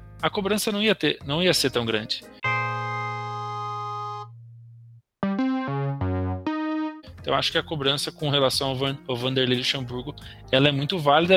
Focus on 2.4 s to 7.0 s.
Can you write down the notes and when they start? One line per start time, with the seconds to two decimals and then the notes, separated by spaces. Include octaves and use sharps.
2.44 A#2 G#4 B4 C5 C6 D#6 D7
5.23 G3
5.38 C4
5.68 C#3
6.01 F#2
6.46 D#4